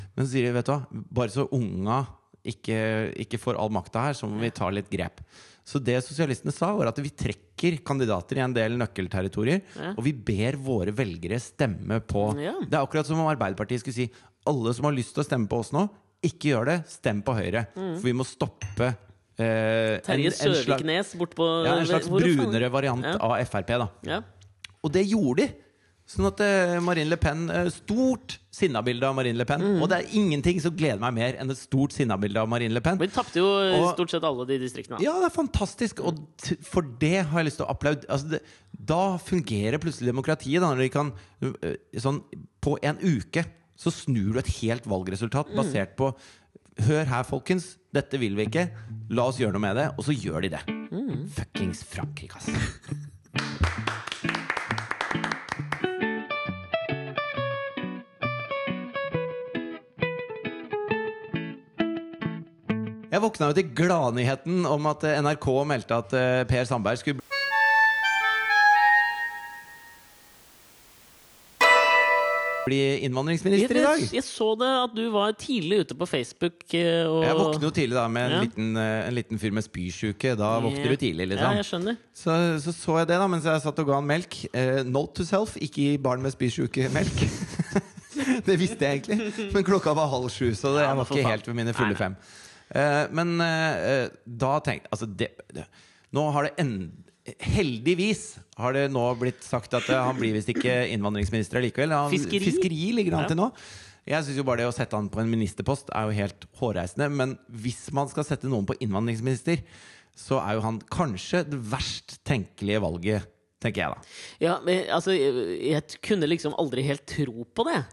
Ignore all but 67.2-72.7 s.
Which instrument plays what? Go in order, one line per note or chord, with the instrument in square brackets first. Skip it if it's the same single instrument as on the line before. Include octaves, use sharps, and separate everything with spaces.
[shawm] C#5
A5
G5
A4
G#5
A#5
[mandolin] B4 D5 E5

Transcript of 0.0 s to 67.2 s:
Men så sier de, vet du hva, bare så unga ikke, ikke får all makta her, så må vi ta litt grep. Så det sosialistene sa, var at vi trekker kandidater i en del nøkkelterritorier, og vi ber våre velgere stemme på Det er akkurat som om Arbeiderpartiet skulle si alle som har lyst til å stemme på oss nå, ikke gjør det, stem på Høyre. For vi må stoppe eh, Terje Søviknes bortpå ja, en slags brunere variant Ja. av Frp. da Ja. og det gjorde de! Sånn at eh, Marine Le Pen eh, Stort sinnabilde av Marine Le Pen. Mm. Og det er ingenting som gleder meg mer enn et stort sinnabilde av Marine Le Pen. Men de tapte jo Og- stort sett alle de distriktene. Ja, det er fantastisk! Og for det har jeg lyst til å applaudere. Altså da fungerer plutselig demokratiet. Da, når de kan Sånn på en uke så snur du et helt valgresultat Mm. basert på Hør her, folkens. Dette vil vi ikke. La oss gjøre noe med det. Og så gjør de det. Mm. Fuckings Frankrike, ass. Jeg våkna jo til gladnyheten om at eh, NRK meldte at eh, Per Sandberg skulle